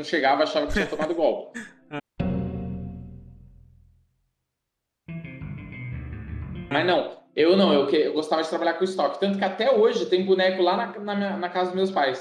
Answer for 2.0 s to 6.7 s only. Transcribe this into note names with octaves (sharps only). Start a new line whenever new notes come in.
E1 C3 F#3 A#3
E3
C3
G1
D3
B2
D2
G#2
D2
F#1
F3